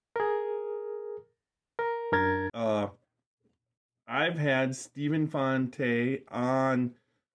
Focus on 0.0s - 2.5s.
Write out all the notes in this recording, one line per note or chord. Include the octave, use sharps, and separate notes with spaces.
G#4 A#4
A#4
F#2 D4 A#4 G#6 A6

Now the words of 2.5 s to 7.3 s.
uh, I've had Stephen Fonte on